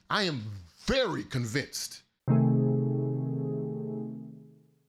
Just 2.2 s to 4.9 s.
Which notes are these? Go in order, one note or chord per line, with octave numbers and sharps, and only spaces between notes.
C3 D#3 A3 G#4